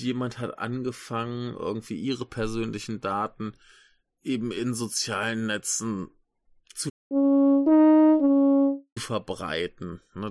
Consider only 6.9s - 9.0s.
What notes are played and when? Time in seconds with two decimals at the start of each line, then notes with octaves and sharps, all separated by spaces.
7.12 C#4
7.67 D#4
8.21 C#4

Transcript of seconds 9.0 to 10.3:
verbreiten. Ne,